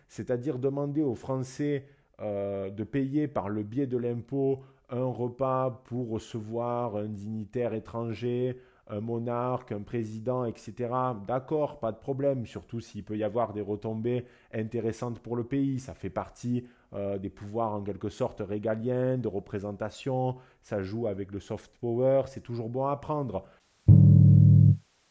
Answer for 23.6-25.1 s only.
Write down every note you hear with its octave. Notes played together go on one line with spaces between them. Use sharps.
G#2 D3 F#3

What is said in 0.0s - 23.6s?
C'est-à-dire demander aux Français euh, de payer par le biais de l'impôt un repas pour recevoir un dignitaire étranger, un monarque, un président, etc. D'accord, pas de problème, surtout s'il peut y avoir des retombées intéressantes pour le pays. Ça fait partie euh, des pouvoirs en quelque sorte régaliens, de représentation, ça joue avec le soft power, c'est toujours bon à prendre.